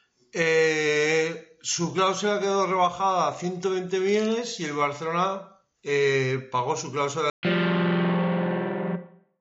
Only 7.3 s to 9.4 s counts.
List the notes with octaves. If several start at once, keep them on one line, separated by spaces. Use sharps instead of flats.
F3 G3